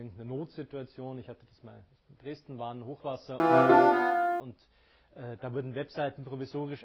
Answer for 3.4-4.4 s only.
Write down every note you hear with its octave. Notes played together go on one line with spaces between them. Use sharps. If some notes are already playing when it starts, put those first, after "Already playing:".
Already playing: E3 E4 F4
C3
D4 F4
B3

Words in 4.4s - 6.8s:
und da wurden Webseiten provisorisch